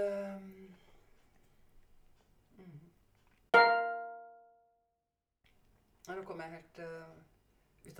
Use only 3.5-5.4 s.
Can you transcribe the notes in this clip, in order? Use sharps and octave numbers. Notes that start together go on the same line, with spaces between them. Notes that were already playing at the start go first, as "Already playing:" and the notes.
A#4 F5